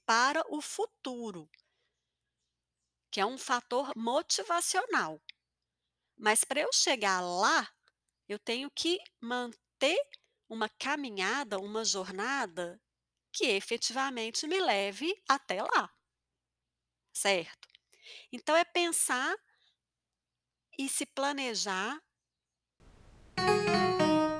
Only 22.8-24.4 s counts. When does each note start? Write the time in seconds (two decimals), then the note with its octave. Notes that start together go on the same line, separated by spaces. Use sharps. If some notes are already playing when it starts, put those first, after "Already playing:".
23.38 F#4
23.48 G#4
23.67 F4
23.74 F#4
24.00 D#4